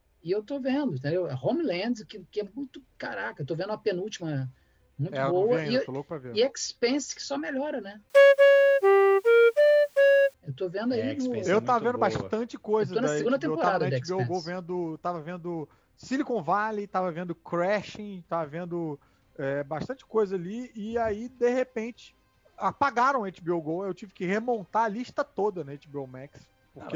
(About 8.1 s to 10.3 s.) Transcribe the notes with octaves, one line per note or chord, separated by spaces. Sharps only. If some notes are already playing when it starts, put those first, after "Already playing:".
C#5
C#5
G4
A#4
D5
C#5